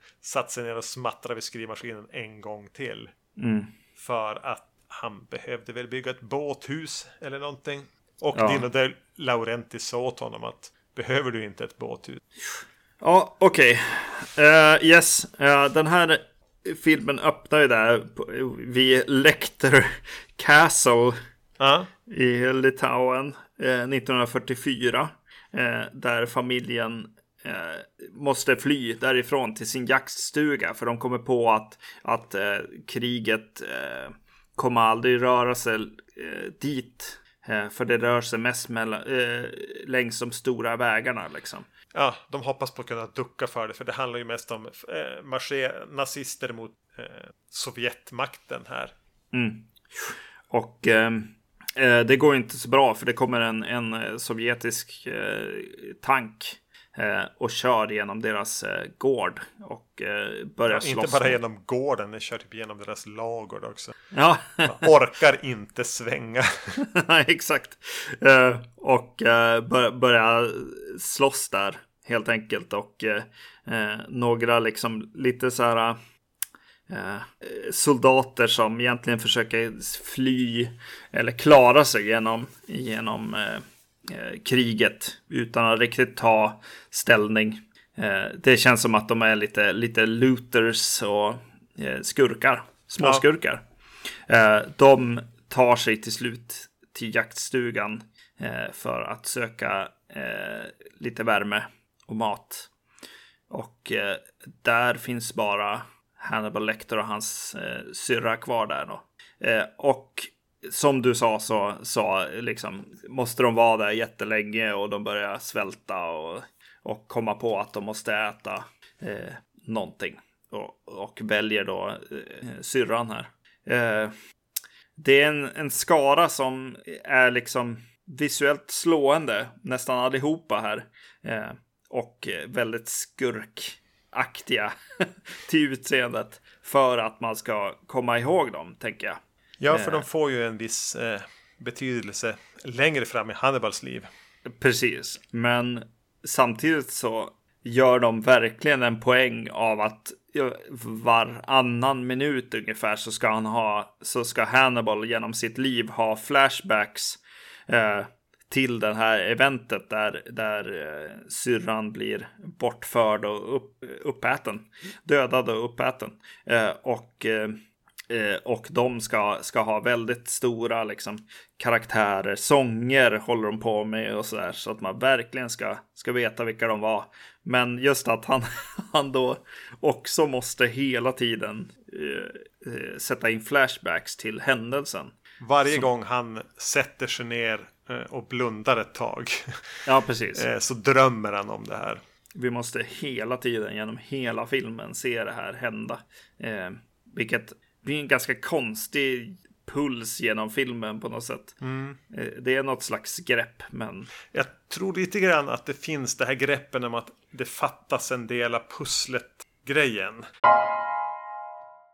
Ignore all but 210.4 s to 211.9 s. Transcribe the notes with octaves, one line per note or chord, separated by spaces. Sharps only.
D#5 F5 G#5 B5 C6 F6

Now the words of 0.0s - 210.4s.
satt sig ner och smattrar vid skrivmaskinen en gång till. Mm. För att han behövde väl bygga ett båthus eller någonting. Och Ja. Dino De Laurentiis sa åt honom att behöver du inte ett båthus? Ja, okej. Eh, yes, Eh, den här filmen öppnar ju där vid Lecter Castle Ja, i Litauen eh, 1944. Eh, där familjen eh, måste fly därifrån till sin jaktstuga. För de kommer på att, att eh, kriget eh, kommer aldrig röra sig eh, dit. Eh, för det rör sig mest mellan, eh, längs de stora vägarna liksom. ja, de hoppas på att kunna ducka för det. För det handlar ju mest om eh, marscher, nazister mot eh, Sovjetmakten här. Mm. Och eh, eh, det går inte så bra för det kommer en, en eh, sovjetisk eh, tank eh, och kör genom deras eh, gård och eh, börjar Ja, slåss. inte bara genom gården, den kör typ genom deras lagård också. Ja, Orkar inte svänga. Nej, exakt. Eh, och eh, bör, börja slåss där helt enkelt. Och eh, eh, några liksom lite så här eh, soldater som egentligen försöker fly eller klara sig genom, genom eh, eh, kriget utan att riktigt ta ställning. Eh, det känns som att de är lite, lite looters och skurkar, småskurkar. Eh, de tar sig till slut till jaktstugan för att söka lite värme och mat. Och där finns bara Hannibal Lecter och hans eh, syrra kvar där då. Eh, och som du sa så, så liksom, måste de vara där jättelänge och de börjar svälta och, och komma på att de måste äta eh, någonting. Och, och väljer då eh, syrran här. Eh, det är en, en skara som är liksom visuellt slående, nästan allihopa här. Eh, och väldigt skurk skurkaktiga till utseendet. För att man ska komma ihåg dem, tänker jag. Ja, för Eh. de får ju en viss eh, betydelse längre fram i Hannibals liv. Precis, men samtidigt så gör de verkligen en poäng av att varannan minut ungefär så ska han ha så ska Hannibal genom sitt liv ha flashbacks eh, till det här eventet där, där eh, syrran blir bortförd och upp, uppäten. Dödad och uppäten. Eh, och eh, Eh, och de ska, ska ha väldigt stora liksom, karaktärer. Sånger håller de på med och sådär. Så att man verkligen ska, ska veta vilka de var. Men just att han, han då också måste hela tiden eh, sätta in flashbacks till händelsen. Varje gång han sätter sig ner och blundar ett tag Ja, precis. eh, så drömmer han om det här. Vi måste hela tiden genom hela filmen se det här hända. Eh, vilket blir en ganska konstig puls genom filmen på något sätt. Eh, det är något slags grepp, men Jag tror lite grann att det finns det här greppen om att det fattas en del av pusslet-grejen.